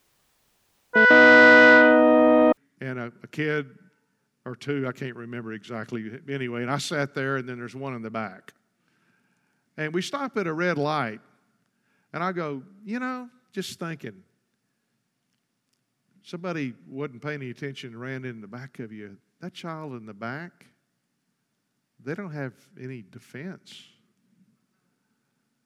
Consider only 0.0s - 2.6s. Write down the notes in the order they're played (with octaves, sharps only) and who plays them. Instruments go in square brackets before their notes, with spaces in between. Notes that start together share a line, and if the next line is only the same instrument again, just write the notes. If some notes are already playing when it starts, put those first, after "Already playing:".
[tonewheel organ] A3 [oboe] B4
[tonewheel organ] B3 D#4 D#5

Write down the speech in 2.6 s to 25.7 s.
and a, a kid or two, I can't remember exactly. Anyway, and I sat there, and then there's one in the back. And we stop at a red light, and I go, you know, just thinking, somebody wasn't paying any attention and ran in the back of you. That child in the back, they don't have any defense.